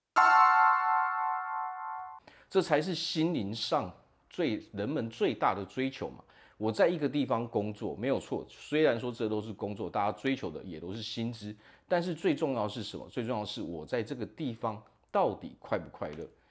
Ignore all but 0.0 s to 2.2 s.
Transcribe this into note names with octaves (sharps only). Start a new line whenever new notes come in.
F#5 A5 C6 C#6 E6 F6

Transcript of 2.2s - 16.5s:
这才是心灵上最人们最大的追求嘛。我在一个地方工作没有错，虽然说这都是工作，大家追求的也都是薪资，但是最重要是什么？最重要是我在这个地方到底快不快乐？